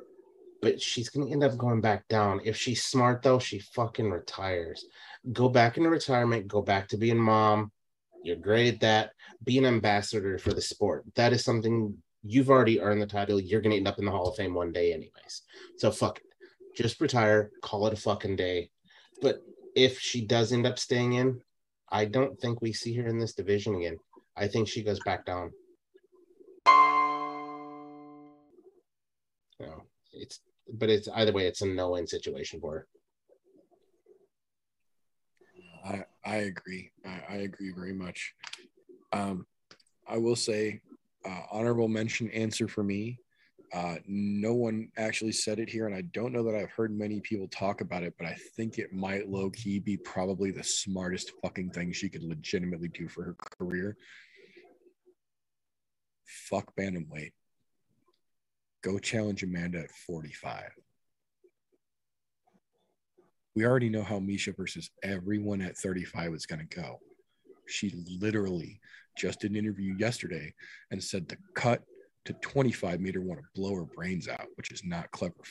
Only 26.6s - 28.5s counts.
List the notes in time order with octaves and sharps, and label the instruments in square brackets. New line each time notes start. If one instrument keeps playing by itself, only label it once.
[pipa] D3 C6 C#6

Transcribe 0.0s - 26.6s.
But she's going to end up going back down. If she's smart, though, she fucking retires. Go back into retirement. Go back to being mom. You're great at that. Be an ambassador for the sport. That is something you've already earned the title. You're going to end up in the Hall of Fame one day, anyways. So fuck it. Just retire. Call it a fucking day. But if she does end up staying in, I don't think we see her in this division again. I think she goes back down.